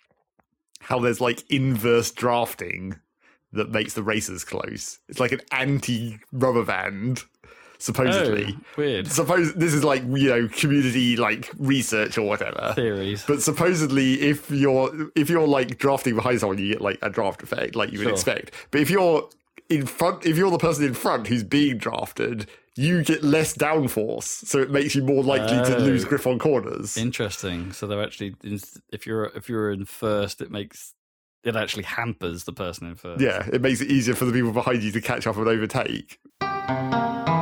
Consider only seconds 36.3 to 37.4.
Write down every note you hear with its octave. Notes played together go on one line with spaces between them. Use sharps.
G4
C3
A#3
E3